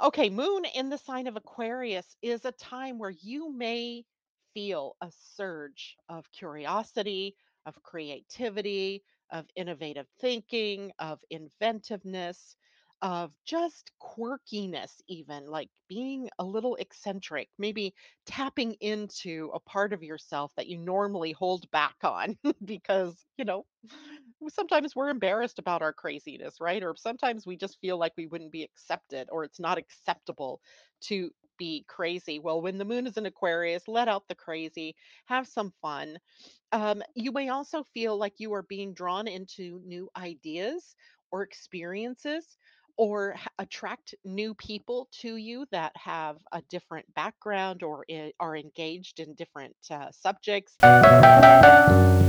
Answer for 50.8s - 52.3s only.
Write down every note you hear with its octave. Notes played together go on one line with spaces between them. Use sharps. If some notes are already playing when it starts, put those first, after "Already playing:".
B2 D5 F#5
C#5 E5
B2
E5 G5
C#4
E5 G5
D4 D5 F#5
F#2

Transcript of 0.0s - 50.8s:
okay, moon in the sign of Aquarius is a time where you may feel a surge of curiosity, of creativity, of innovative thinking, of inventiveness. of just quirkiness, even like being a little eccentric, maybe tapping into a part of yourself that you normally hold back on because, you know, sometimes we're embarrassed about our craziness, right? Or sometimes we just feel like we wouldn't be accepted or it's not acceptable to be crazy. Well, when the moon is in Aquarius, let out the crazy, have some fun. Um, you may also feel like you are being drawn into new ideas or experiences or attract new people to you that have a different background or are engaged in different uh, subjects